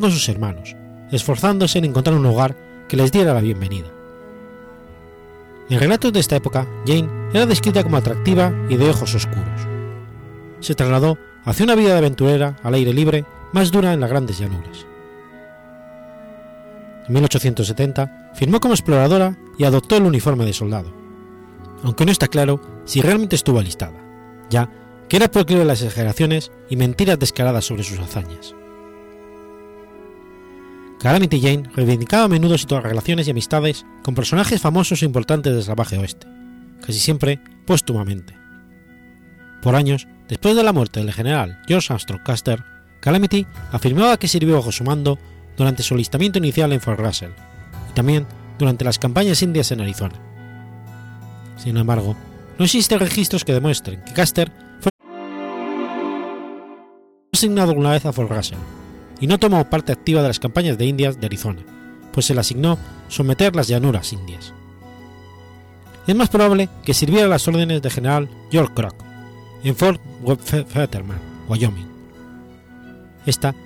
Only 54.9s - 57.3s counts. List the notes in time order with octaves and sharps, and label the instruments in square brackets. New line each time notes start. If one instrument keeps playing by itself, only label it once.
[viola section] G3 B3 D4 F4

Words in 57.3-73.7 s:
asignado alguna vez a Fort Russell y no tomó parte activa de las campañas de Indias de Arizona, pues se le asignó someter las llanuras indias. Es más probable que sirviera a las órdenes de general George Crook en Fort Fetterman, Wyoming. Esta